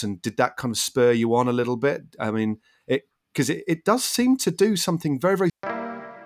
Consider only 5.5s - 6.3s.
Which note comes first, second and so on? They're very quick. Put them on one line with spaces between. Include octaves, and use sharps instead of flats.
G3 E4 A#3